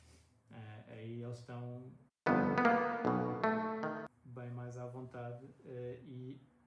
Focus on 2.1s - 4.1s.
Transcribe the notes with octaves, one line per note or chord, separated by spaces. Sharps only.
G1 F2 C3 D#3 B3
B3
A#3
B1 B2
A3
D#3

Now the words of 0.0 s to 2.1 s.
Uh, aí eles estão